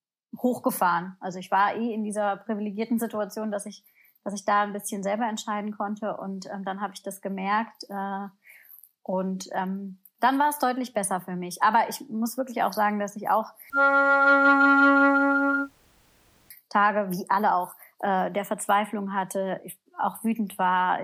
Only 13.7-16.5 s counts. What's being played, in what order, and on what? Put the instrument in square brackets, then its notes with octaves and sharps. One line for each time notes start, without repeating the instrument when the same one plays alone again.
[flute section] C#4 F6